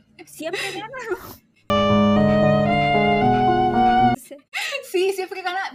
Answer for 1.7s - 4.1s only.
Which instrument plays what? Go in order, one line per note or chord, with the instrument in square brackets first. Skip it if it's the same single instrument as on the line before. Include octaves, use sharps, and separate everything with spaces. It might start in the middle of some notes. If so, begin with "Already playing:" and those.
Already playing: [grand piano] G#2 G#4 [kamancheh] D5
[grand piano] G#2
[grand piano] D3 [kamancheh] D#5
[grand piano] D3
[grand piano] D3 [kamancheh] F5
[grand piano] G#3
[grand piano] B2 [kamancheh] F#5
[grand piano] F4
[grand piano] A#3 [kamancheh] F#5
[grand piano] B2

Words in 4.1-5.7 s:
Sí, siempre gana.